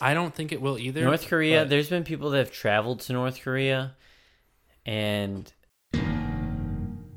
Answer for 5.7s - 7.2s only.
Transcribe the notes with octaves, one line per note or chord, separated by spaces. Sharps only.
F1 G2 D#3 A#3